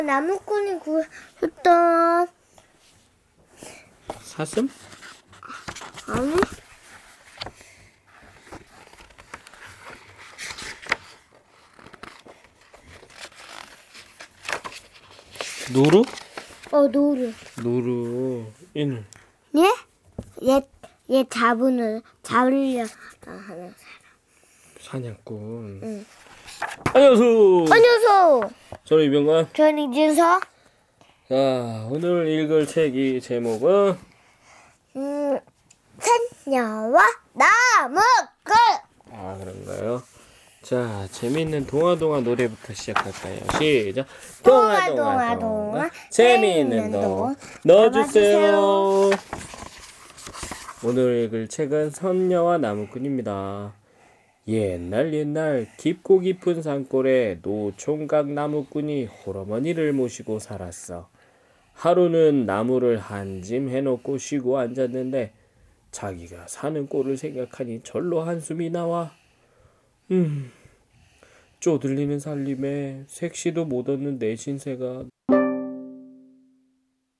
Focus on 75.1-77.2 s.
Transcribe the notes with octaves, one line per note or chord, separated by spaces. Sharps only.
C4 G4 D5